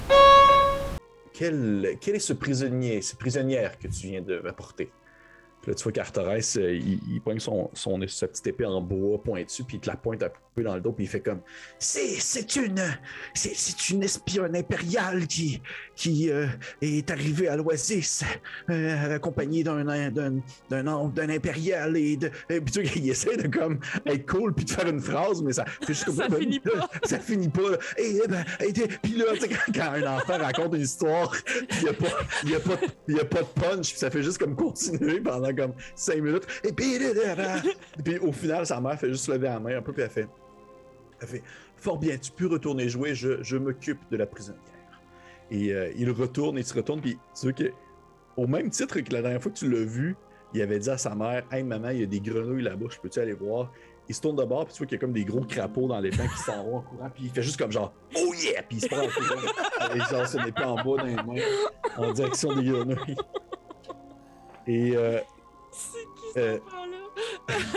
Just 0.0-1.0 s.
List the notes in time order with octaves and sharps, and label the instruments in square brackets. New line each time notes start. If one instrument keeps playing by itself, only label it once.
[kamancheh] C#5